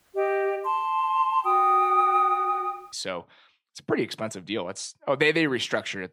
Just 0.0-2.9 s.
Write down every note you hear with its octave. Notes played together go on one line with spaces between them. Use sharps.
G4 D#5
A5 C6
F#4 G5 D#6